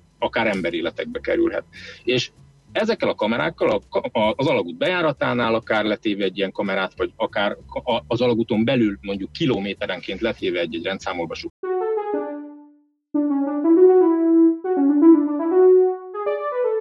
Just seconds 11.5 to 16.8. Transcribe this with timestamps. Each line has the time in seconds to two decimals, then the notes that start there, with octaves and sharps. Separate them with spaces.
11.63 F#4
11.81 A4
11.97 G#4
12.14 D4
13.14 D4
13.30 C#4
13.46 D4
13.64 E4
13.77 F#4
13.89 F#4
14.01 E4
14.64 F#4
14.77 C#4
14.89 D4
15.02 E4
15.14 D4
15.27 D4
15.39 E4
15.51 F#4
16.13 G#4
16.26 D5
16.40 D5
16.52 B4
16.64 A4